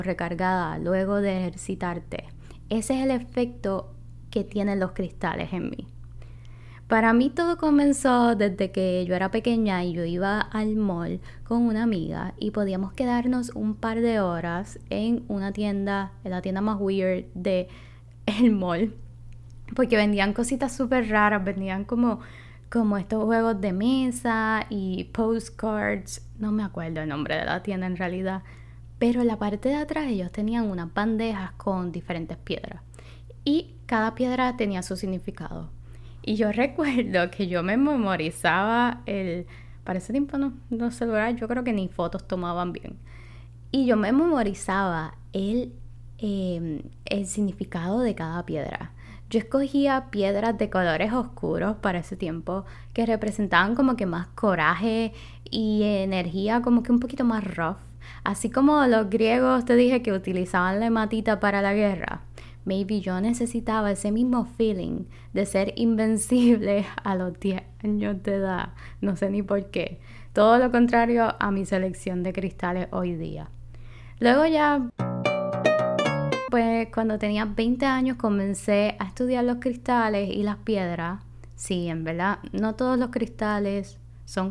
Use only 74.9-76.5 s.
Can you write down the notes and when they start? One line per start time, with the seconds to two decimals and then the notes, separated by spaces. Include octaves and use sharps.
74.99 B1
75.25 B1 D5
75.53 B1
75.66 D#5
75.79 B1
75.99 D5
76.05 D2 C#5
76.32 C5